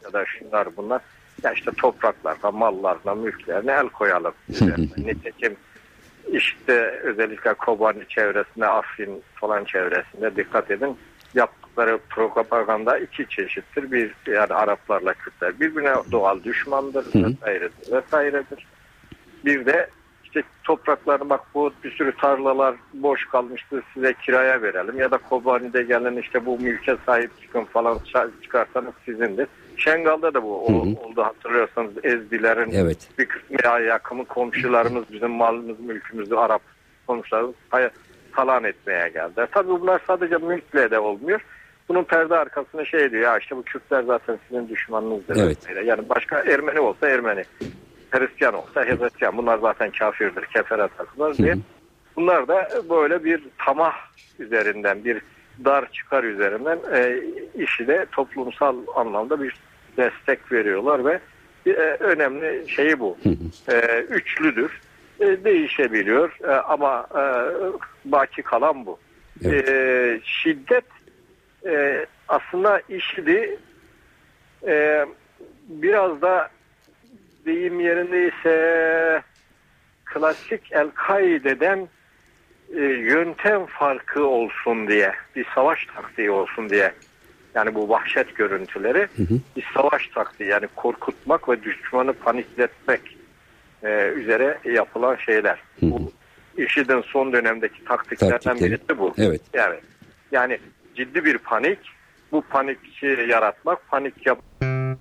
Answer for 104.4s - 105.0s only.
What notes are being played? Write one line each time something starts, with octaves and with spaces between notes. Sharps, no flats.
C3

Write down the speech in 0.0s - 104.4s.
ya da şunlar bunlar. Ya işte topraklarına, mallarına, mülklerine el koyalım. Nitekim işte özellikle Kobani çevresinde, Afrin falan çevresinde dikkat edin. Yaptıkları propaganda iki çeşittir. Bir yani Araplarla Kürtler birbirine doğal düşmandır Hı hı. vesairedir vesairedir. Bir de işte topraklarını bak bu bir sürü tarlalar boş kalmıştı size kiraya verelim ya da Kobani'de gelin işte bu mülke sahip çıkın falan çıkarsanız sizindir. Şengal'da da bu Hı hı. oldu hatırlıyorsanız Ezdilerin Evet. bir kısmı ya yakın komşularımız bizim malımız mülkümüzü Arap komşularımız hay- talan etmeye geldi. Tabii bunlar sadece mülkle de olmuyor. Bunun perde arkasına şey diyor ya işte bu Kürtler zaten sizin düşmanınızdır. Evet. Yani başka Ermeni olsa Ermeni. Hristiyan olsa Hristiyan. Bunlar zaten kafirdir, kefere takılır diye. Bunlar da böyle bir tamah üzerinden, bir dar çıkar üzerinden e, işi de toplumsal anlamda bir destek veriyorlar ve e, önemli şeyi bu. E, üçlüdür. E, değişebiliyor E, ama e, baki kalan bu. Evet. E, şiddet e, aslında işidi e, biraz da deyim yerindeyse klasik El-Kaide'den e, yöntem farkı olsun diye bir savaş taktiği olsun diye yani bu vahşet görüntüleri bir savaş taktiği yani korkutmak ve düşmanı panikletmek e, üzere yapılan şeyler. Bu IŞİD'in son dönemdeki taktiklerden Taktikleri. birisi bu. Evet. Yani yani ciddi bir panik. Bu panikçi yaratmak, panik